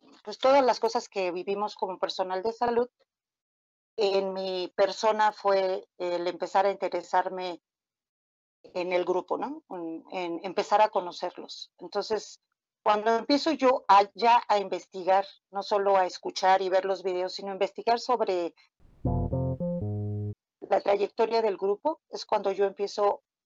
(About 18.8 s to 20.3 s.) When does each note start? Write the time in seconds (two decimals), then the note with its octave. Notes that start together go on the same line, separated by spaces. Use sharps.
19.05 F1 F2 B2
19.31 F2 C3
19.60 F3
19.81 G#2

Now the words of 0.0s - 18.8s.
pues todas las cosas que vivimos como personal de salud en mi persona fue el empezar a interesarme en el grupo, ¿no? En, empezar a conocerlos. Entonces, cuando empiezo yo ya a investigar, no solo a escuchar y ver los videos, sino a investigar sobre